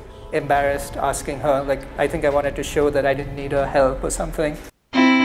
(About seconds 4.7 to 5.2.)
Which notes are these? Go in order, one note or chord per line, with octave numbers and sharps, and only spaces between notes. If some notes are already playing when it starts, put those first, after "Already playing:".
C4 E4